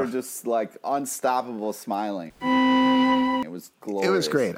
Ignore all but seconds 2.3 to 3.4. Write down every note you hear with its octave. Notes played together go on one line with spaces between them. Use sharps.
C4 B5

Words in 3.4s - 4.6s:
It was glorious. It was great.